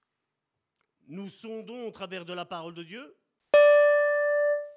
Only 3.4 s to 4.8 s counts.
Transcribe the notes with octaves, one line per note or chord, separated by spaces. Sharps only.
D5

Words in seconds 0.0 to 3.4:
nous sondons au travers de la parole de Dieu,